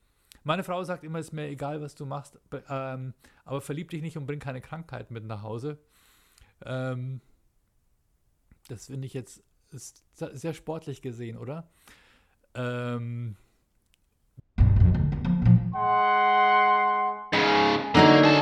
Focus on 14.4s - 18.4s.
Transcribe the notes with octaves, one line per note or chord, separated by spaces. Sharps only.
B1 G2
B1 F2
D2
E2
F3 A#3
A#2 F3
G#3 F#5 C6
G#2 C#3 G#3
D3 F#3 A#3 D4 D#4 C#5
G#4 A5